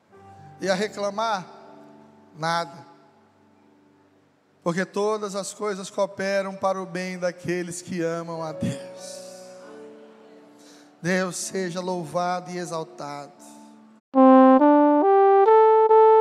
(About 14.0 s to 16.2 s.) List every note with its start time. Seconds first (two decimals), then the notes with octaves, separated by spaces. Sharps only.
14.16 C4
14.59 D4
15.03 G4
15.46 A4
15.89 A4